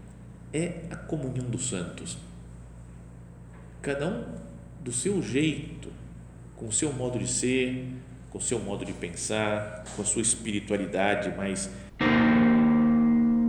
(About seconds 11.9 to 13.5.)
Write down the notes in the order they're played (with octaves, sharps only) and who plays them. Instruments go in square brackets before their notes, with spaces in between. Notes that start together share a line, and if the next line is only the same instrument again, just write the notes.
[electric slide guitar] A#3 D#4 A#4 C5